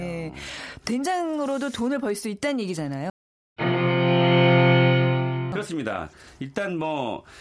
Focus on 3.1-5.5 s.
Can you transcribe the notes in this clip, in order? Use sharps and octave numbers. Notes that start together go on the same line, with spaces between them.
C3 F3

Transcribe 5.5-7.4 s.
그렇습니다. 일단 뭐